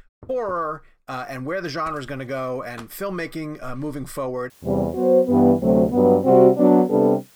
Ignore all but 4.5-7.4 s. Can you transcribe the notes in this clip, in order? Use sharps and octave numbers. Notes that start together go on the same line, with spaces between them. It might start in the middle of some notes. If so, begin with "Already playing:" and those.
E2 C3 G3
F#3 B3 F#4 C5
G2 E3 G3 B3
D2 C3 F#3 A3 C4
G2 F#3 B3
C3 G3 C4 F#4
F#3 B3 D4
C3 G3 B3 D4 A4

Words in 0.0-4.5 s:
horror uh, and where the genre is going to go and filmmaking uh, moving forward